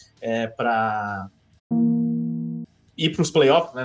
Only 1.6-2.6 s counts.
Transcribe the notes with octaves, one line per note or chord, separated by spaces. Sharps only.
E3 A#3